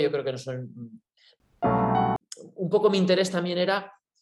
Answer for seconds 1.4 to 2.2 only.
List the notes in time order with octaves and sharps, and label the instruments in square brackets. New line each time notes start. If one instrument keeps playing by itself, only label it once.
[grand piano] C2 B2 F#3 A3 C#4 F5
G5
F#5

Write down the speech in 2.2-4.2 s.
Un poco mi interés también era